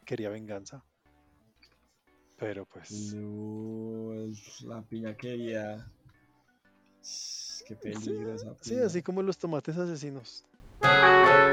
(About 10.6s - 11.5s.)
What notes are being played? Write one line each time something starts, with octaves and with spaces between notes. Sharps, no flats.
C#3 F#3 A3 C#4 G#4
F#4
C#3 F#3 A3 C#4 A4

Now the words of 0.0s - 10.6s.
quería venganza. Pero pues... No, la piña quería. Qué peligro esa Sí, piña. así como los tomates asesinos.